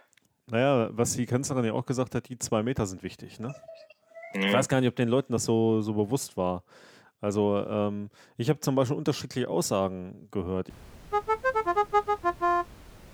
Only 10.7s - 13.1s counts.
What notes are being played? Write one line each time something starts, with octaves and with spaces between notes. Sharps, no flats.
G#4
A4
C5
A4
F4
G#4
G#4
G#4
F4
F4